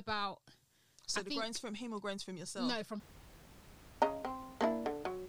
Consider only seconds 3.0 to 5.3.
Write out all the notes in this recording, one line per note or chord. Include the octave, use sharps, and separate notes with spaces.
C#3 D#5 A#5
C4
A#3 D4 E4
D3
F#3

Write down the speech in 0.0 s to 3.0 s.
about So I the think- groans from him or groans from yourself? no from